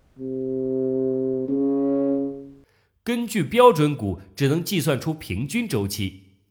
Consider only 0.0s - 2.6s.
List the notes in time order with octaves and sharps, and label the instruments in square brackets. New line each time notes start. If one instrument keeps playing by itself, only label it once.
[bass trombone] C3
[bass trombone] C#3 [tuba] C#4